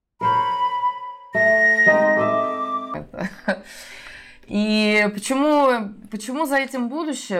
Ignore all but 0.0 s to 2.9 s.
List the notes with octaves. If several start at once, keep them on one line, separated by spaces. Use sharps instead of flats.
A#4 C5 C#5 B5
A3 A#6
G#3 C4 D#4
A4 D#5 E5 D6